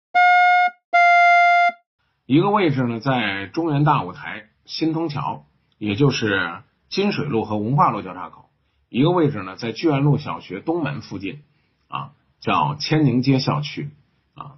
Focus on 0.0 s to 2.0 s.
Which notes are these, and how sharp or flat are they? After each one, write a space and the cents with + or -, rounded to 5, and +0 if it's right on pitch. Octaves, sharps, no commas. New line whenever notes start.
F5 +45
F5 +0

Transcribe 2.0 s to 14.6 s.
一个位置呢，在中原大舞台新通桥，也就是金水路和文化路交叉口；一个位置呢，在聚源路小学东门附近，啊，叫千宁街校区啊。